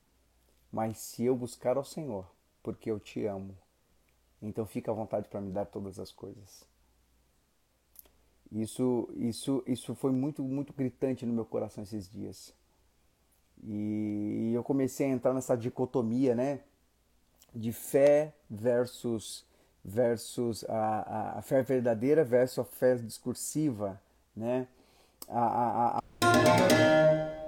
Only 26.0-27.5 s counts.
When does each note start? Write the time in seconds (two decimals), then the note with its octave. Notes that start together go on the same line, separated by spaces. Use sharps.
26.22 F4
26.34 D#3
26.46 F3
26.58 F#3
26.70 D#3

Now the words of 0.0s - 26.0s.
Mas se eu buscar ao Senhor, porque eu te amo, então fica à vontade para me dar todas as coisas. Isso, isso, isso foi muito, muito gritante no meu coração esses dias. E eu comecei a entrar nessa dicotomia, né, de fé versus versus a, a, a fé verdadeira versus a fé discursiva, né? A,